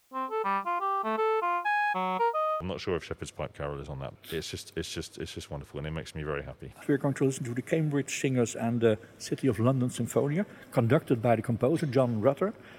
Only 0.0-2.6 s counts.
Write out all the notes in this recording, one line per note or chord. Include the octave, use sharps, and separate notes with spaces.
C4
A4
G3
F4
G4
A3
A4
F4
G#5
F#3
A#4
D#5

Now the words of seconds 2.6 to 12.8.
I'm not sure if Shepherd's Pipe Carol is on that. It's just it's just it's just wonderful, and it makes me very happy. We're going to listen to the Cambridge Singers and the City of London Symphonia, conducted by the composer John Rutter,